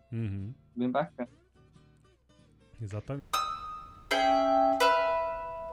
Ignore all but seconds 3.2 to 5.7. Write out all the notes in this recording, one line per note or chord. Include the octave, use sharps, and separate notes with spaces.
D#6 E6
C#4 G#4 E5 G5
B4 E5 F6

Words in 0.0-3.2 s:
Uhum, Bem bacana. exatamente.